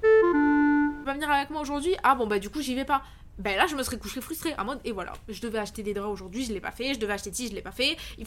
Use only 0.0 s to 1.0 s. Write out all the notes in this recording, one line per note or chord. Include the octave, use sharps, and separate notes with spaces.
A4
F4
D4